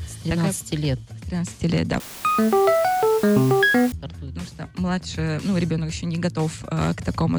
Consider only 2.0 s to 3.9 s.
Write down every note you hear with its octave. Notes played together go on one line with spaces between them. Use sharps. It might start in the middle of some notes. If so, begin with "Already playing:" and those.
D#6
A3
G4
E5
F#5
A4
G#3
C3
G4
G#6
B3